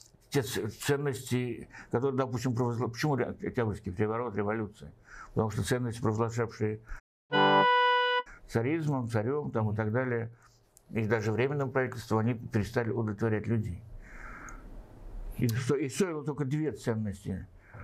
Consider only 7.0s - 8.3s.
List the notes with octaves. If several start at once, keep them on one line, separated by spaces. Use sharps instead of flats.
D3 G3 B4 B5